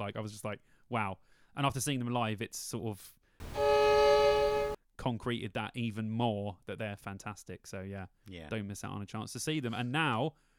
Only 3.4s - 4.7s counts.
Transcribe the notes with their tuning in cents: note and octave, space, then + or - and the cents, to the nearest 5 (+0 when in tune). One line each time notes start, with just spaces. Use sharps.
G#4 +25 D5 -35